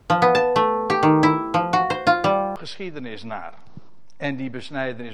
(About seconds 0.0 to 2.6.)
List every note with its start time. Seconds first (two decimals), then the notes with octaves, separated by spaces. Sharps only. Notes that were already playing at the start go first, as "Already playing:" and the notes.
0.10 F3
0.22 B3
0.35 A5
0.56 A3
0.90 G4
1.03 D#3
1.23 E4
1.54 F3
1.73 F#4
1.90 C5
2.07 F4
2.24 G3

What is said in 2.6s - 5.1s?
geschiedenis naar. En die besnijdenis